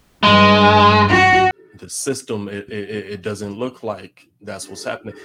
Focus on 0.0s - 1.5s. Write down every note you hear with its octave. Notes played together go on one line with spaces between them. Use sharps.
G2 G#3
F#4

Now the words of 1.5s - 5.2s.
the system it, it, it doesn't look like that's what's happening.